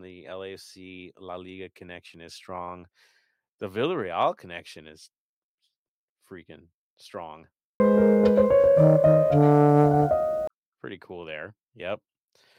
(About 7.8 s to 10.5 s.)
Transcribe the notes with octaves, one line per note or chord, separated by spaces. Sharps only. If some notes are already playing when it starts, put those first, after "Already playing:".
Already playing: G#3 B4 C5
A#4
B4
C5
C#5
C#5
D#3 D5
D#3 D#5
D3 F5
F5
F#5
F5
D#5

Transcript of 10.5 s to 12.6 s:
Pretty cool there. Yep.